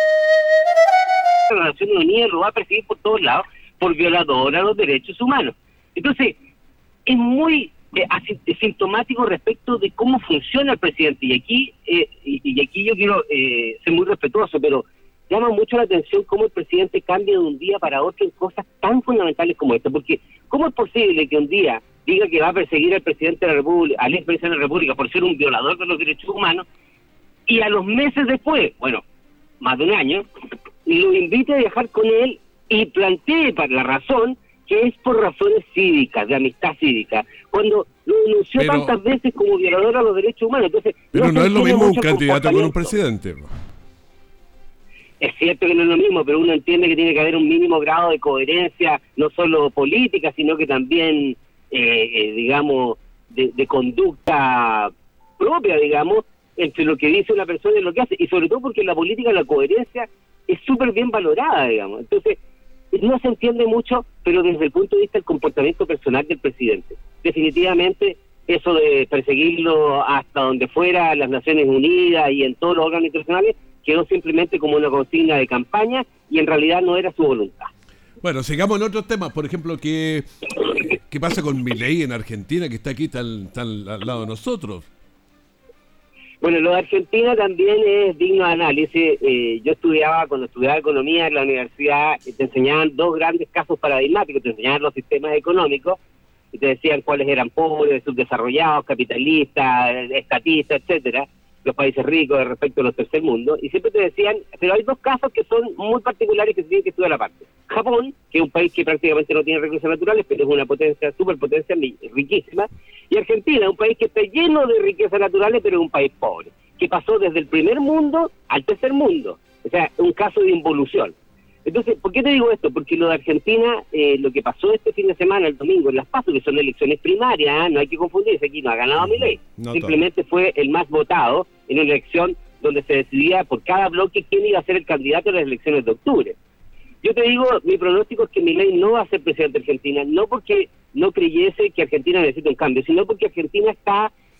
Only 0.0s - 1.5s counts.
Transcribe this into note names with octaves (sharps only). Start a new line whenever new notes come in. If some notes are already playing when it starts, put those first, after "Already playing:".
Already playing: D#5
F5
E5
G5
F#5
F#5
F5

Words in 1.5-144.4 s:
a las Naciones Unidas, lo va a perseguir por todos lados por violador a los derechos humanos. Entonces, es muy eh, asi- sintomático respecto de cómo funciona el presidente. Y aquí, eh, y, y aquí yo quiero eh, ser muy respetuoso, pero llama mucho la atención cómo el presidente cambia de un día para otro en cosas tan fundamentales como esta. Porque, ¿cómo es posible que un día diga que va a perseguir al presidente de la República, al expresidente de la República por ser un violador de los derechos humanos, y a los meses después, bueno, más de un año, lo invite a viajar con él y plantee para la razón que es por razones cívicas, de amistad cívica, cuando lo denunció Pero- tantas veces como violador a los derechos humanos. Entonces, Pero no, es lo mismo un candidato con un presidente. Es cierto que no es lo mismo, pero uno entiende que tiene que haber un mínimo grado de coherencia, no solo política, sino que también, eh, eh, digamos, de, de conducta propia, digamos, entre lo que dice una persona y lo que hace, y sobre todo porque en la política la coherencia es súper bien valorada, digamos. Entonces, no se entiende mucho, pero desde el punto de vista del comportamiento personal del presidente. Definitivamente, eso de perseguirlo hasta donde fuera, las Naciones Unidas y en todos los órganos internacionales, quedó simplemente como una consigna de campaña y en realidad no era su voluntad. Bueno, sigamos en otros temas. Por ejemplo, ¿qué, qué pasa con mi ley en Argentina que está aquí tan, tan al lado de nosotros? Bueno, lo de Argentina también es digno de análisis. Eh, yo estudiaba, cuando estudiaba economía en la universidad, te enseñaban dos grandes casos paradigmáticos, te enseñaban los sistemas económicos y te decían cuáles eran pobres, subdesarrollados, capitalistas, estatistas, etcétera, los países ricos respecto a los tercer mundo, y siempre te decían, pero hay dos casos que son muy particulares que tienen que estudiar aparte. Japón, que es un país que prácticamente no tiene recursos naturales, pero es una potencia, superpotencia riquísima, y Argentina, un país que está lleno de riquezas naturales, pero es un país pobre, que pasó desde el primer mundo al tercer mundo. O sea, un caso de involución. Entonces, ¿por qué te digo esto? Porque lo de Argentina, eh, lo que pasó este fin de semana, el domingo, en las PASO, que son elecciones primarias, ¿eh? no hay que confundirse, aquí no ha ganado mi ley. Simplemente fue el más votado en una elección donde se decidía por cada bloque quién iba a ser el candidato en las elecciones de octubre. Yo te digo, mi pronóstico es que mi ley no va a ser presidente de Argentina, no porque no creyese que Argentina necesita un cambio, sino porque Argentina está,